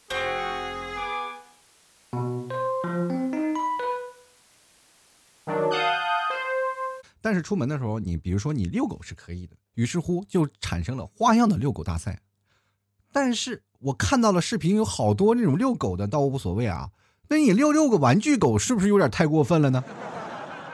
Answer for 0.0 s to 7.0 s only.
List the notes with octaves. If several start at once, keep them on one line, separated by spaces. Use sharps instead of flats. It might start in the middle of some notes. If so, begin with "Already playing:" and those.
F1 C4 F#4 G#4 F#5 C#6
B3 G#5 D6
B2
C5
F3
C4
D#4
B5
B4
D#3 F#3 D4
F5 F#5 A5 D#6 F#6 G6
C5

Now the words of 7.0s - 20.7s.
但是出门的时候，你比如说你遛狗是可以的。于是乎就产生了花样的遛狗大赛。但是我看到了视频，有好多那种遛狗的倒无所谓啊。那你遛遛个玩具狗，是不是有点太过分了呢？